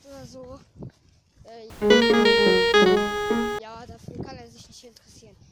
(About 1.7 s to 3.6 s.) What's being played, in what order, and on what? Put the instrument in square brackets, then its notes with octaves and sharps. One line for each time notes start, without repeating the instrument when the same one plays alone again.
[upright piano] G#3
[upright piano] A#3 [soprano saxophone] B4
[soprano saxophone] A#4
[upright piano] A#3
[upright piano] G#3 [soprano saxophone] G#4
[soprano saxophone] A#4
[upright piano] G#3
F#3
[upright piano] G#3 [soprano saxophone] G#4
[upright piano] F#3
[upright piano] G#3 [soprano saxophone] F#4
[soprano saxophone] G#4
[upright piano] A#3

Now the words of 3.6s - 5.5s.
ja, dafür kann er sich nicht interessieren.